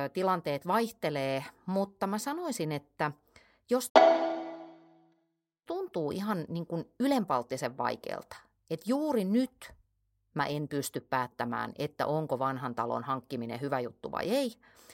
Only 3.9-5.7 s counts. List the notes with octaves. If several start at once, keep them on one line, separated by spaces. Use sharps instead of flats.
E3 E5 F#5